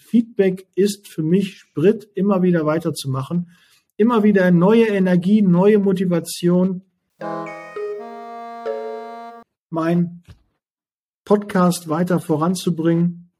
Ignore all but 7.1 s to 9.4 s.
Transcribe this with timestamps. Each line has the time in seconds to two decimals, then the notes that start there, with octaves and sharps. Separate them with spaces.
7.21 E3 G#3 C5
7.46 D#5 C#7
7.76 G#4
7.99 A#3
8.66 A4 C#5